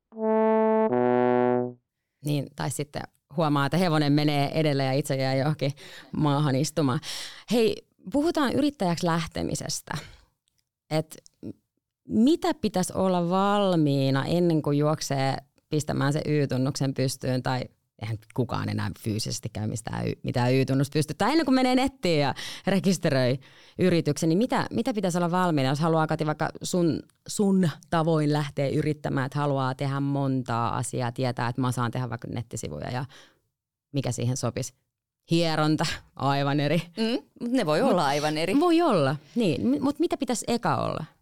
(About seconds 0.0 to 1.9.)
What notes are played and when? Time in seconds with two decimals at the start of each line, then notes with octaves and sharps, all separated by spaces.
0.15 A3
0.90 B2